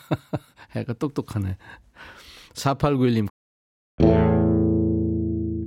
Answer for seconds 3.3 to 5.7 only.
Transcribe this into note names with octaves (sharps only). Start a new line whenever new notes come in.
E2 A2